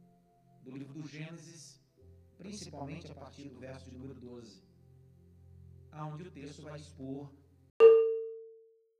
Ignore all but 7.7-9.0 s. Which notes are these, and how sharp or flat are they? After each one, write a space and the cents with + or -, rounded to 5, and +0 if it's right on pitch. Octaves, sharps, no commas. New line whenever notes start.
A4 +40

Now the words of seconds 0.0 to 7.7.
do livro do Gênesis, principalmente a partir do verso de número 12, aonde o texto vai expor